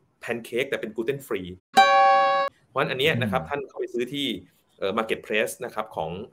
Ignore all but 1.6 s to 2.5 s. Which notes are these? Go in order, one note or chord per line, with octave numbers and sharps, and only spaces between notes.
C#5 G5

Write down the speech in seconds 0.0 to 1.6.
แพนเค้กแต่เป็น gluten free